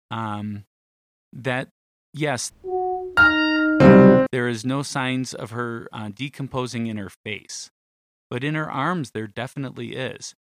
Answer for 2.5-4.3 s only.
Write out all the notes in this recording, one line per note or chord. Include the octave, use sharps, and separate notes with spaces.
F#4
D#4 A#5 F6
C#2 C3 F#3 G3 C4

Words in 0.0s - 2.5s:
um, that yes,